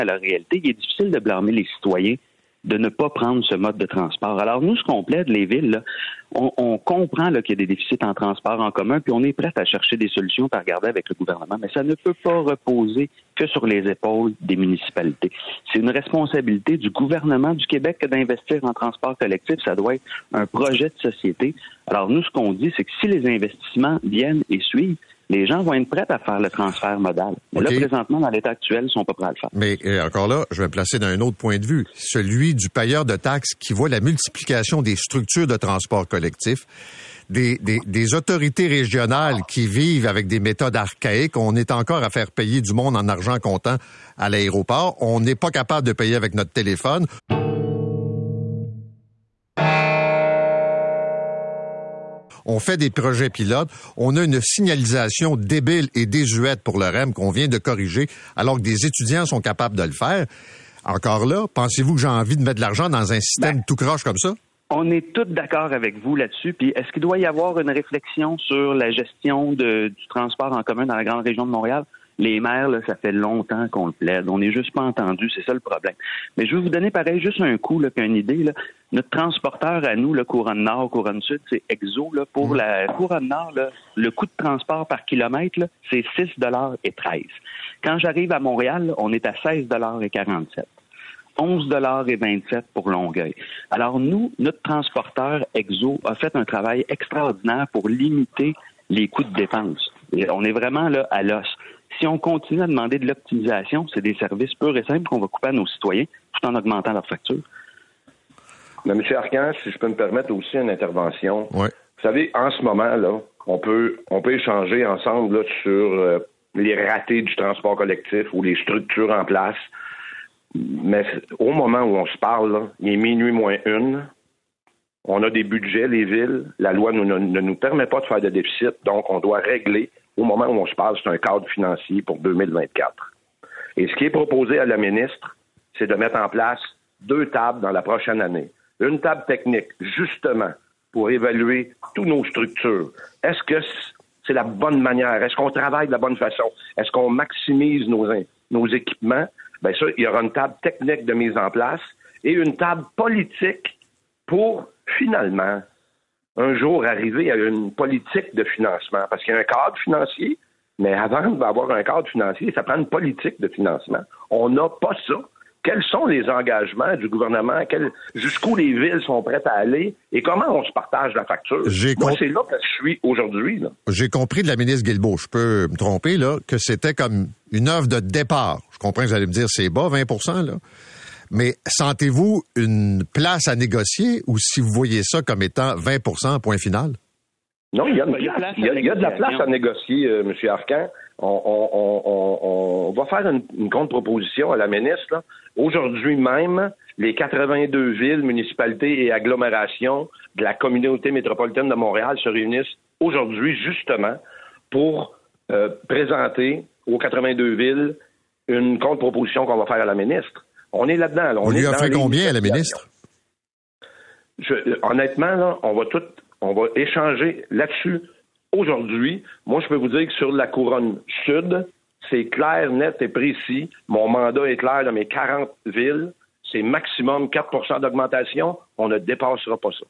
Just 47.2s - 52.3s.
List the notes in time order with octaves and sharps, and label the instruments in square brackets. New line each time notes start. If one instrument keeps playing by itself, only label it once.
[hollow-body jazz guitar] A2 D3 D#3 A3 F#4
[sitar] D#3 F#3 A3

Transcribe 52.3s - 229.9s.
On fait des projets pilotes. On a une signalisation débile et désuète pour le Qu'on vient de corriger, alors que des étudiants sont capables de le faire. Encore là, pensez-vous que j'ai envie de mettre de l'argent dans un système tout croche comme ça? On est tous d'accord avec vous là-dessus. Puis est-ce qu'il doit y avoir une réflexion sur la gestion de- du transport en commun dans la grande région de Montréal? Les maires, là, ça fait longtemps qu'on le plaide. On n'est juste pas entendu, c'est ça le problème. Mais je vais vous donner pareil juste un coup, là, qu'une idée. Là. Notre transporteur à nous, le Couronne Nord, Couronne Sud, c'est Exo. Là, pour la Couronne Nord, là, le coût de transport par kilomètre, c'est 6 et 13. Quand j'arrive à Montréal, on est à 16 et 47. 11 et 27 pour Longueuil. Alors nous, notre transporteur Exo a fait un travail extraordinaire pour limiter les coûts de dépenses. Et on est vraiment là à l'os. Si on continue à demander de l'optimisation, c'est des services purs et simples qu'on va couper à nos citoyens tout en augmentant leurs factures. Mais M. Arcan, si je peux me permettre aussi une intervention. Ouais. Vous savez, en ce moment, là, on peut, on peut échanger ensemble là, sur euh, les ratés du transport collectif ou les structures en place. Mais au moment où on se parle, là, il est minuit moins une. On a des budgets, les villes. La loi nous- ne, ne nous permet pas de faire de déficit, donc on doit régler. Au moment où on se parle, c'est un cadre financier pour 2024. Et ce qui est proposé à la ministre, c'est de mettre en place deux tables dans la prochaine année. Une table technique, justement, pour évaluer toutes nos structures. Est-ce que c'est la bonne manière? Est-ce qu'on travaille de la bonne façon? Est-ce qu'on maximise nos, nos équipements? Bien sûr, il y aura une table technique de mise en place et une table politique pour, finalement, un jour arriver à une politique de financement. Parce qu'il y a un cadre financier, mais avant d'avoir un cadre financier, ça prend une politique de financement. On n'a pas ça. Quels sont les engagements du gouvernement? Jusqu'où les villes sont prêtes à aller? Et comment on se partage la facture? Moi, c'est là que je suis aujourd'hui. J'ai compris de la ministre Guilbeault, je peux me tromper, là, que c'était comme une œuvre de départ. Je comprends que vous allez me dire c'est bas, 20 là. Mais sentez-vous une place à négocier ou si vous voyez ça comme étant 20% point final? Non, il y a, une Il y a place, place il y a, à il y a de la place à négocier, euh, M. Arcan. On, on- on- on- on va faire une, une contre-proposition à la ministre. Aujourd'hui même, les 82 villes, municipalités et agglomérations de la communauté métropolitaine de Montréal se réunissent aujourd'hui justement pour euh, présenter aux 82 villes une contre-proposition qu'on va faire à la ministre. On est là-dedans. là. On Vous est lui offrez combien à la ministre? Je- honnêtement, là, on va tout, on va échanger là-dessus aujourd'hui. Moi, je peux vous dire que sur la couronne sud, c'est clair, net et précis. Mon mandat est clair dans mes 40 villes. C'est maximum 4% d'augmentation. On ne dépassera pas ça.